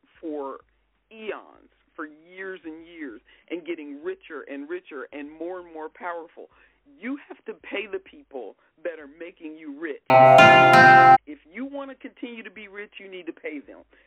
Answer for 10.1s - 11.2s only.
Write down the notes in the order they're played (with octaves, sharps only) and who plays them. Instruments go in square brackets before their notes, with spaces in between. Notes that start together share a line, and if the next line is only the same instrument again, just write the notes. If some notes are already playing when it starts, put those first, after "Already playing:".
Already playing: [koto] C3
[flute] F5
[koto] F4
[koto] C4 [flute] G5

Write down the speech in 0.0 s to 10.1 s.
for eons, for years and years, and getting richer and richer and more and more powerful. You have to pay the people that are making you rich.